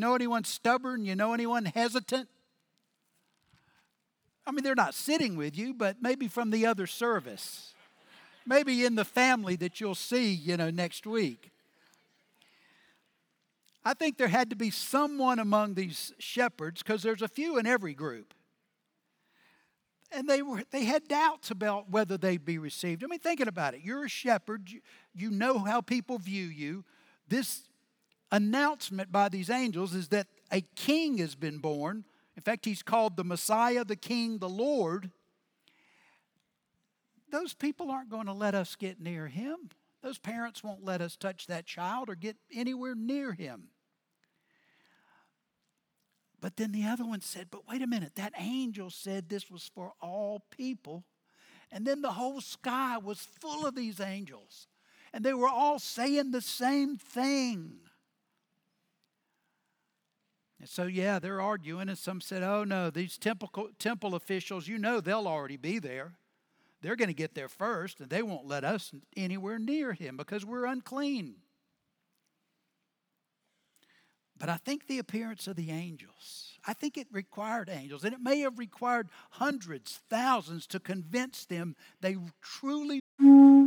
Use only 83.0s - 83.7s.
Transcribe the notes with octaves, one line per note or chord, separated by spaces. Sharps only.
C#4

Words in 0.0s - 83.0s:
know anyone stubborn? You know anyone hesitant? I mean, they're not sitting with you, but maybe from the other service. maybe in the family that you'll see, you know, next week. I think there had to be someone among these shepherds, because there's a few in every group. And they, were, they had doubts about whether they'd be received. I mean, thinking about it, you're a shepherd, you, you know how people view you. This announcement by these angels is that a king has been born. In fact, he's called the Messiah, the King, the Lord. Those people aren't going to let us get near him. Those parents won't let us touch that child or get anywhere near him. But then the other one said, But wait a minute, that angel said this was for all people. And then the whole sky was full of these angels. And they were all saying the same thing. And so, yeah, they're arguing, and some said, Oh, no, these temple, temple officials, you know they'll already be there. They're going to get there first, and they won't let us anywhere near him because we're unclean. But I think the appearance of the angels, I think it required angels, and it may have required hundreds, thousands to convince them they truly